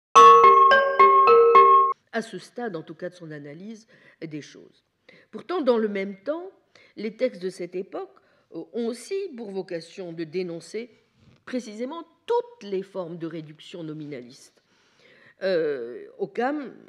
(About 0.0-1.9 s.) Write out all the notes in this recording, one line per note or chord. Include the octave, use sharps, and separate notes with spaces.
A#4 C#6
G4
C#5
G4
A#4
G4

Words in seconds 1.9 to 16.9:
à ce stade en tout cas de son analyse des choses. Pourtant, dans le même temps, les textes de cette époque ont aussi pour vocation de dénoncer précisément toutes les formes de réduction nominaliste. Euh, Occam,